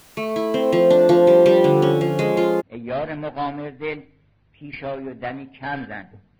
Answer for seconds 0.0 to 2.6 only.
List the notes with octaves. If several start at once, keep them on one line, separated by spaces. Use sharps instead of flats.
A3
E4
C4
F3
D4
F3
G3
G3
D3
C#4
F3
G#3
F4